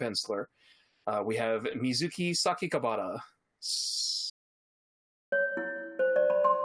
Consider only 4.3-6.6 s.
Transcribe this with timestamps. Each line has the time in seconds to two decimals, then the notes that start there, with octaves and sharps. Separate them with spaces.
5.32 C#5
5.57 E4
5.99 C5
6.16 D5
6.30 B5
6.44 C6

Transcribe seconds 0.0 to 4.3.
penciler uh, we have mizuki Sakikabata.